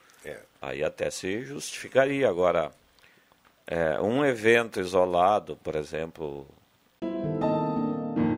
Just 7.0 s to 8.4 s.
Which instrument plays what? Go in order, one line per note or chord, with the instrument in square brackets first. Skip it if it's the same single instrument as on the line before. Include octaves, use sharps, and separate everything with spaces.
[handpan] G3 B3 C5 [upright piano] E4
[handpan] D#3 A4
[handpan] A#3 C4 [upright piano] D#5 A5
[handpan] A#3 D4
[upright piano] F2 A#2 D#3 [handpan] C4 F4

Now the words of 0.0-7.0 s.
É. Aí até se justificaria. Agora, é, um evento isolado, por exemplo,